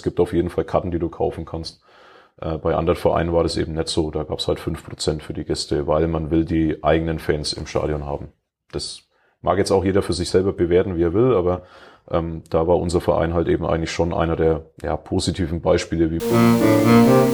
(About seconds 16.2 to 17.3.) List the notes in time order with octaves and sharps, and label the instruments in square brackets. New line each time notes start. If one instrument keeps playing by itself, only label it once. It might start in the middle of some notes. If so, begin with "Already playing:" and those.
Already playing: [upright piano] A#3
[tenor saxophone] A#2 [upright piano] F3
[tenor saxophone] A2 [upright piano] D4
[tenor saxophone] A#2
[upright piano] A#3
[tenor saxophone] C3